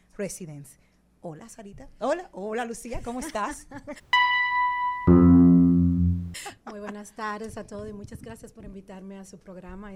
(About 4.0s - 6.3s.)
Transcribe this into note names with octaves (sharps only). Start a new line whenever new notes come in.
B5
F2